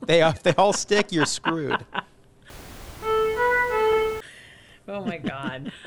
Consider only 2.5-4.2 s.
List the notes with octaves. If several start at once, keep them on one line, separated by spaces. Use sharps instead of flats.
A4
B4
A4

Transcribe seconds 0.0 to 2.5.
They uh, they all stick. You're screwed.